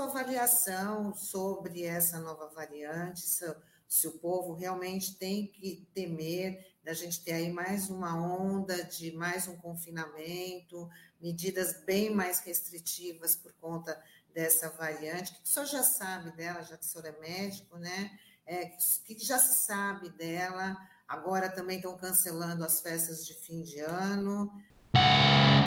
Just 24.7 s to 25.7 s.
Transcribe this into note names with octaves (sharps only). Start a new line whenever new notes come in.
C#2 F#5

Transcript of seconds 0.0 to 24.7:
avaliação sobre essa nova variante, se, o povo realmente tem que temer da gente ter aí mais uma onda de mais um confinamento, medidas bem mais restritivas por conta dessa variante, que o senhor já sabe dela, já que o senhor é médico, né? É, que já se sabe dela, agora também estão cancelando as festas de fim de ano,